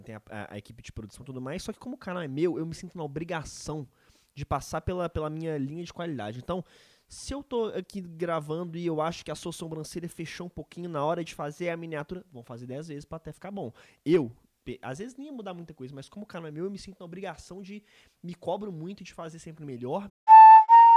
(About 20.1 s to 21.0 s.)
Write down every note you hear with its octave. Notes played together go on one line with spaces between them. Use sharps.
A5
A#5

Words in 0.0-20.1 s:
tem a, a- a equipe de produção e tudo mais, só que como o canal é meu, eu me sinto na obrigação de passar pela, pela minha linha de qualidade. Então, se eu tô aqui gravando e eu acho que a sua sobrancelha fechou um pouquinho na hora de fazer a miniatura, vão fazer 10 vezes pra até ficar bom. Eu, às vezes nem ia mudar muita coisa, mas como o canal é meu, eu me sinto na obrigação de. Me cobro muito de fazer sempre melhor.